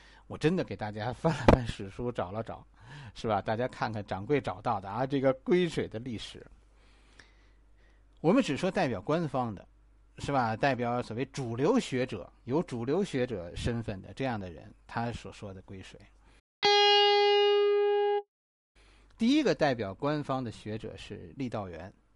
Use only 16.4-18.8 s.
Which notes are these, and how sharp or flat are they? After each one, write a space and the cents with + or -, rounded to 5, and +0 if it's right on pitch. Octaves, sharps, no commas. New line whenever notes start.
G#4 -25